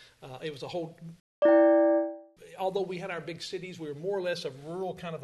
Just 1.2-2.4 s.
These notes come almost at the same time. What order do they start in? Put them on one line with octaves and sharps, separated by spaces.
D5 E4 G5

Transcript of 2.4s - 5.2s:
Although we had our big cities, we were more or less a rural kind of